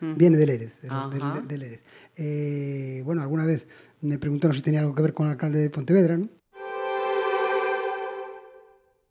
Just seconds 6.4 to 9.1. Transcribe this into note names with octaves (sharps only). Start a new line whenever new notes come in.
G4 A4 B4 C5 G5 A5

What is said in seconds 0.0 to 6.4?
viene de Lérez, de, los- de- Ajá. de Lérez. Eh, bueno, alguna vez me preguntaron si tenía algo que ver con el alcalde de Pontevedra, ¿no?